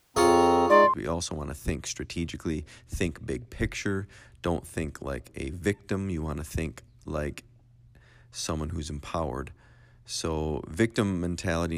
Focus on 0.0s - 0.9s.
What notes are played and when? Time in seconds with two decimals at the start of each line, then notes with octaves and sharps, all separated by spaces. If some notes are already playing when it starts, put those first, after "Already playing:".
0.16 F2 C4 F4 G#4 C#5 A#5
0.70 G#3 D#4 D5 C6